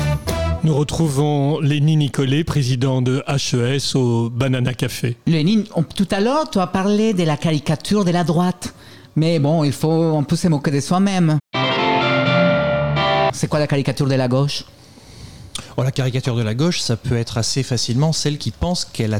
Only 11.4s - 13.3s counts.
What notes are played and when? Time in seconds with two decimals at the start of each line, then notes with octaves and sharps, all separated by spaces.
11.54 C3 E4 G4
11.64 C5
11.71 A#4
11.78 D2 F4 A4
12.01 C3 D5 F5
12.25 F3 D5 F5
12.49 D2
12.73 D2
12.96 G3 E4 G4